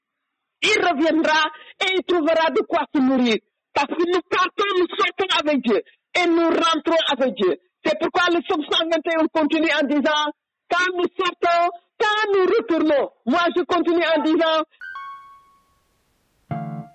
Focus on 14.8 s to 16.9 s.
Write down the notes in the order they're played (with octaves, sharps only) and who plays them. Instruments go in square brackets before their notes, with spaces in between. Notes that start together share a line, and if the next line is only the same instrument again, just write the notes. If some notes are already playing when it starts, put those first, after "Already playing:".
[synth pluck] F#6 G6
C#6
[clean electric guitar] D3 E3 A3 [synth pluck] F5